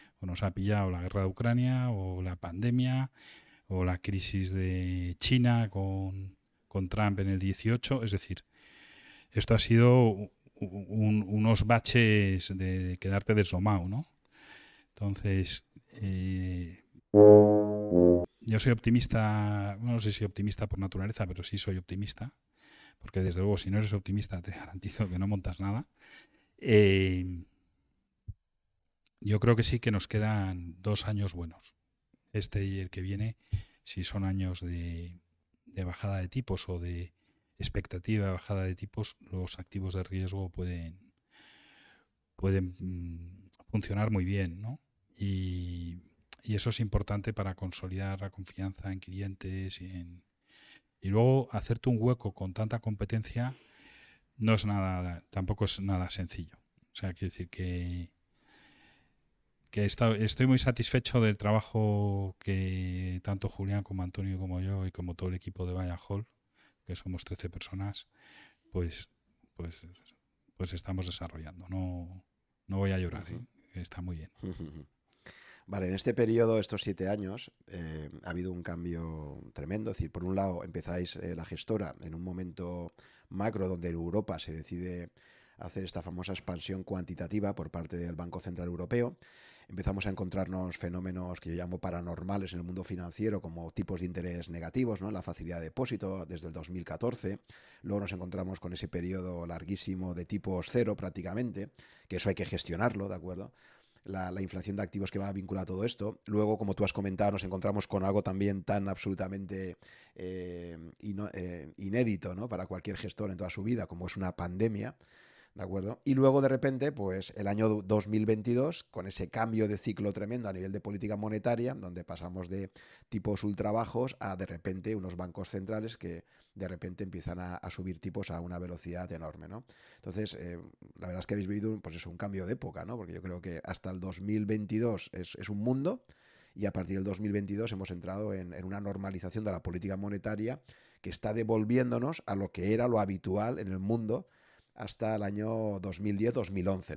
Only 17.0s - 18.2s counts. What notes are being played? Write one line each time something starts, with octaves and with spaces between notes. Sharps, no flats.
G#2
F2